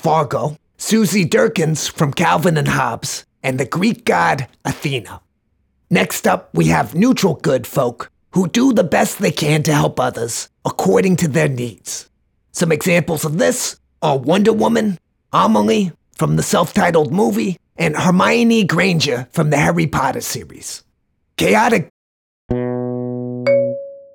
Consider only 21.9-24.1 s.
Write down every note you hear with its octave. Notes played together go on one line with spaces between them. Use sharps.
B2
C#5